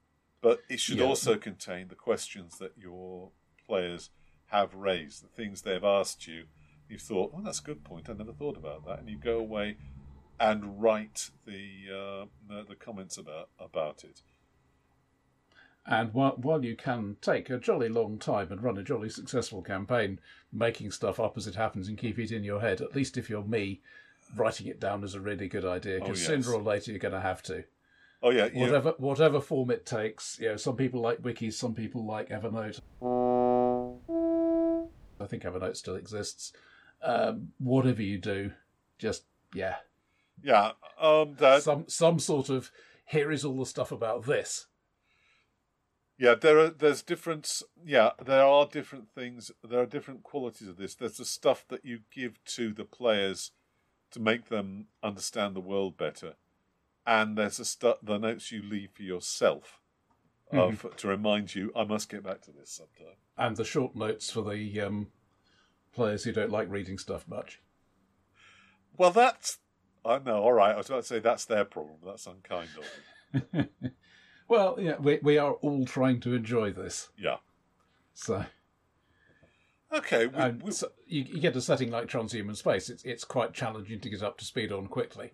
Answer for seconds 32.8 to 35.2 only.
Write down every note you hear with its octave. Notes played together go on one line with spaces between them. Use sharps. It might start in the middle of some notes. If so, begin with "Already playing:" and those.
B2
E4